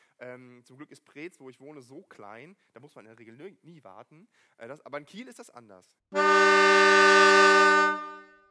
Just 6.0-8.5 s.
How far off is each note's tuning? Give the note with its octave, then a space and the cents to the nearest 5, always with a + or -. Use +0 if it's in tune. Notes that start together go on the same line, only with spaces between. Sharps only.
G3 -10 D4 +45